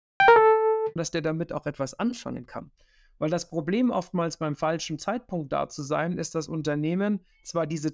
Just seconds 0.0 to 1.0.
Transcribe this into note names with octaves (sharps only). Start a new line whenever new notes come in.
G5
A#4
A4